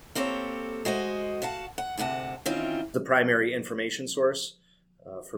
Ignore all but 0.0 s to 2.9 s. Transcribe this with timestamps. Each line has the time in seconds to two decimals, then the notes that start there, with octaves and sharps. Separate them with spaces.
0.15 A#3 C4 G4 A4 C#5
0.85 G#3 F#4 C5 D#5
1.42 F#4 F5 F#5 A5
1.78 F#5
1.97 D2 G#2 C3 F#5 A5
2.46 D#3 E3 C4 C#4 F4